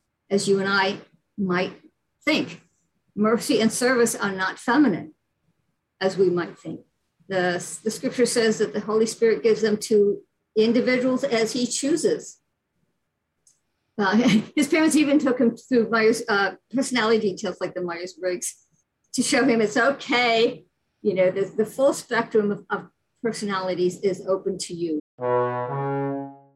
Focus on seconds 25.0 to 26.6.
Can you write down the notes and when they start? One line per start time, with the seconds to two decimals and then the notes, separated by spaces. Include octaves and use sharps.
25.20 B2
25.68 C#3